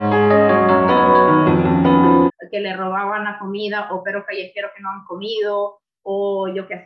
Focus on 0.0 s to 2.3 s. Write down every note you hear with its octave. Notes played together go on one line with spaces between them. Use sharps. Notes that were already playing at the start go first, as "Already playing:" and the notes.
Already playing: G#2 C#5
G#4
C#4 D#5
F#3 C#5
F#2 C#5
B3 D#5
C#5
F#3 B4
C#5
D#3
F2 F#4
F4
F2
C#4
B3 C#4
F3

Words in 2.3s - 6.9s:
que le robaban la comida, o perros callejeros que no han comido, o yo qué